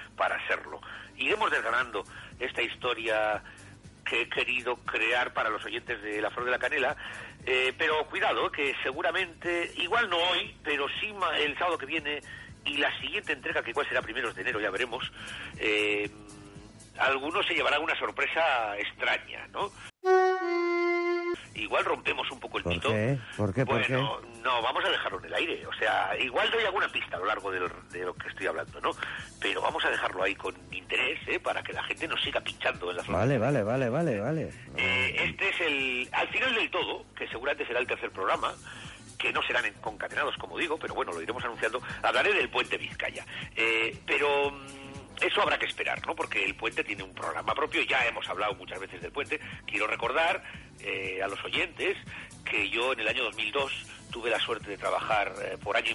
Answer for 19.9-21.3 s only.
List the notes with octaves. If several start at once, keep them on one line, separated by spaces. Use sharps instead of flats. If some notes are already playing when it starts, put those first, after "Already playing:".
F#4
F4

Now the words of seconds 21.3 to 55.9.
Igual rompemos un poco el ¿Por mito. qué? ¿Por qué? ¿Por Bueno, no, vamos a dejarlo en el aire. O sea, igual doy alguna pista a lo largo del- de lo que estoy hablando, ¿no? Pero vamos a dejarlo ahí con interés, ¿eh? Para que la gente nos siga pinchando en la flor. Vale, vale, vale, vale, vale. Eh, este es el. Al final del todo, que seguramente será el tercer programa, que no serán en- concatenados, como digo, pero bueno, lo iremos anunciando. Hablaré del puente Vizcaya. Eh, pero. Eso habrá que esperar, ¿no? Porque el puente tiene un programa propio, ya hemos hablado muchas veces del puente. Quiero recordar eh, a los oyentes que yo en el año 2002 tuve la suerte de trabajar eh, por año y